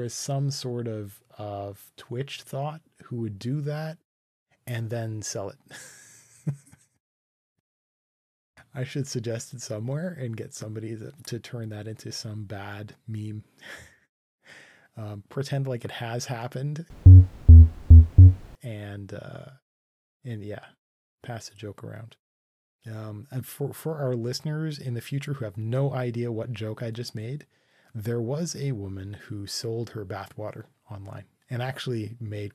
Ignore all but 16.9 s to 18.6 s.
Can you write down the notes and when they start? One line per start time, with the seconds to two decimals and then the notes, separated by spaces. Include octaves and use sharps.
17.06 F#2
17.49 E2
17.90 E2
18.18 F#2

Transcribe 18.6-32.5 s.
and uh, and yeah, pass a joke around. Um, and for for our listeners in the future who have no idea what joke I just made, there was a woman who sold her bathwater online and actually made